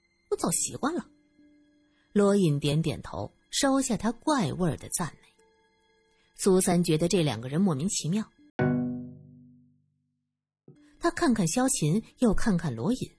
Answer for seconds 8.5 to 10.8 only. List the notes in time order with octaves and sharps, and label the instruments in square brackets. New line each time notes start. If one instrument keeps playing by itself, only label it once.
[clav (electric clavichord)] G1 B2 F#5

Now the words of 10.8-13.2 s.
他看看萧琴，又看看罗隐，